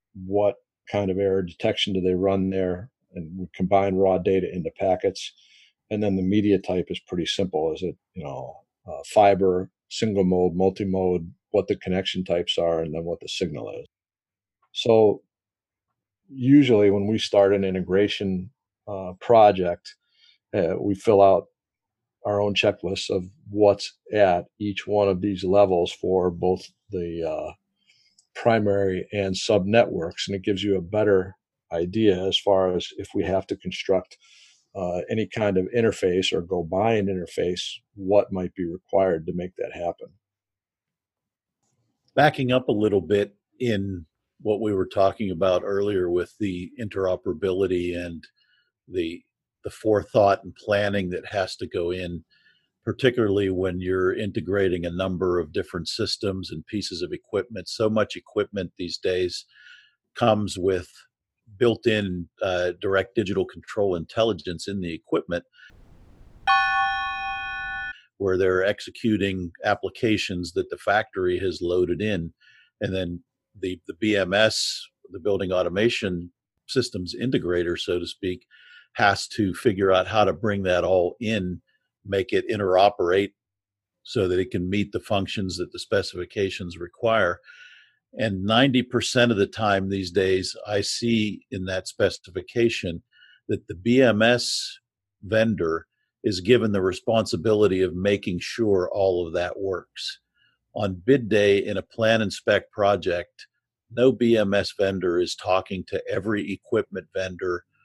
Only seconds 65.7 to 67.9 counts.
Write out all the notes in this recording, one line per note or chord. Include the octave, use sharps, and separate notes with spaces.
G5 C#6 F#6 A6 D#7